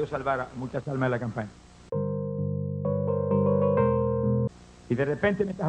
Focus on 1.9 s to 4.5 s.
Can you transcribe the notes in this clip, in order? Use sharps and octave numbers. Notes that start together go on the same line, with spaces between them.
G2 D3 G3 A#4 C5
G2 D3 G3
G2 D3 G3 B4 C#5
A#4 C5
G2 D3 G3 A#4 C5
B4 C#5
B4 C#5
E2 B2 G#3 A#4 C5
B2 G#3